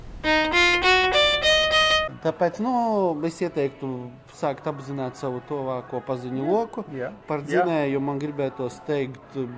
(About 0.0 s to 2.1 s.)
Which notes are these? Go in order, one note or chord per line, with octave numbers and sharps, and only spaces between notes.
D#4
F4
F#4
D5
D#5
D#5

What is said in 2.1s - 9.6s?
Un- Tāpēc nu, es ieteiktu sākt apzināt savu tuvāko paziņu loku. Jā. Par Jā. dzinēju man gribētos teikt,